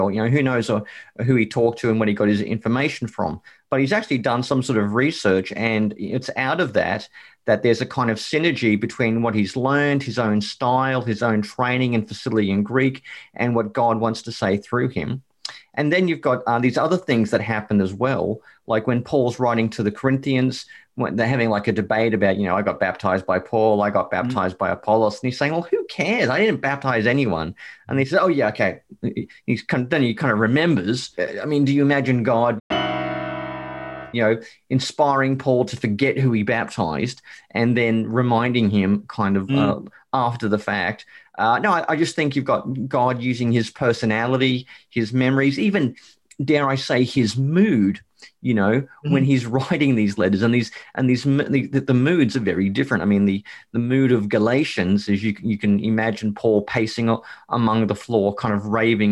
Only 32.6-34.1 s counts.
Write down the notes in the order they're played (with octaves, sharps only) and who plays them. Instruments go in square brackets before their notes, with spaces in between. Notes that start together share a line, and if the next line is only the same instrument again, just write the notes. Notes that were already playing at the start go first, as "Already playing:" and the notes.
[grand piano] C2 D#4 E4 F#4 F5 F#7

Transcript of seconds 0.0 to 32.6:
or, you know, who knows or, or who he talked to and where he got his information from. But he's actually done some sort of research and it's out of that that there's a kind of synergy between what he's learned, his own style, his own training and facility in Greek, and what God wants to say through him. And then you've got uh, these other things that happen as well, like when Paul's writing to the Corinthians, when they're having like a debate about, you know, I got baptized by Paul, I got mm. baptized mm. by Apollos, and he's saying, well, who cares? I didn't baptize anyone. And he says, oh yeah, okay. He's kind of, then he kind of remembers. I mean, do you imagine God,